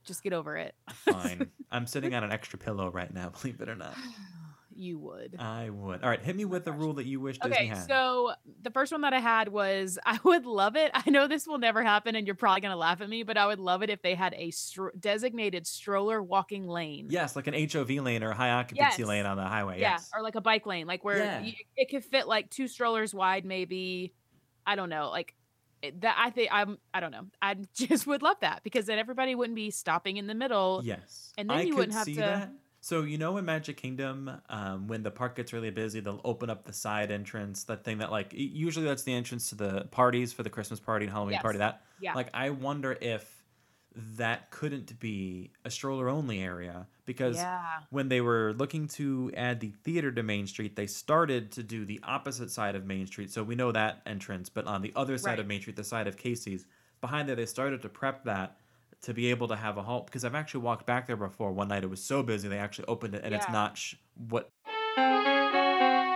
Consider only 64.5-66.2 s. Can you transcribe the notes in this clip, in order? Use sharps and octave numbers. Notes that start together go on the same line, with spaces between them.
A4
C4
G#4
C#4
C#4 F#4
C4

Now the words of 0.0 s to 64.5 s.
Just get over it. Fine. I'm sitting on an extra pillow right now, believe it or not. You would. I would. All right, hit me with the rule that you wish Disney Okay, had. so the first one that I had was I would love it. I know this will never happen and you're probably going to laugh at me, but I would love it if they had a stro- designated stroller walking lane. yes, like an HOV lane or a high occupancy Yes. lane on the highway. Yeah, Yes. or like a bike lane, like where Yeah. you, it could fit like two strollers wide, maybe. I don't know, like that. I think I'm. I don't know. I just would love that because then everybody wouldn't be stopping in the middle. Yes. And then I you wouldn't have to- that. So you know in Magic Kingdom, um, when the park gets really busy, they'll open up the side entrance, that thing that like usually that's the entrance to the parties for the Christmas party and Halloween Yes. party. That Yeah. like I wonder if that couldn't be a stroller only area because Yeah. when they were looking to add the theater to Main Street, they started to do the opposite side of Main Street. So we know that entrance, but on the other side of Main Street, the side of Casey's, behind there, they started to prep that to be able to have a halt because I've actually walked back there before. One night it was so busy they actually opened it and it's not sh- what